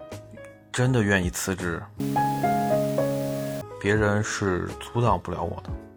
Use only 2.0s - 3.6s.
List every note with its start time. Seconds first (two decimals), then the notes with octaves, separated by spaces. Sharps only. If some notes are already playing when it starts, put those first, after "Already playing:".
Already playing: C#3 G#3
2.16 C#3 G#5
2.43 G#3 F5
2.70 C#3 D#5
2.98 C#3 C#5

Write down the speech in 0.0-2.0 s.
真的愿意辞职，